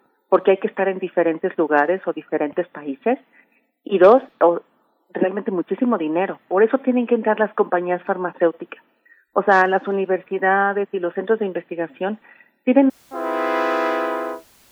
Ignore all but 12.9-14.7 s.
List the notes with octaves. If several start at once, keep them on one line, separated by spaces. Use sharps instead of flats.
C4 E4 F4 G#4 B4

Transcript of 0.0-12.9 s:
porque hay que estar en diferentes lugares o diferentes países y dos, realmente muchísimo dinero. Por eso tienen que entrar las compañías farmacéuticas. O sea, las universidades y los centros de investigación tienen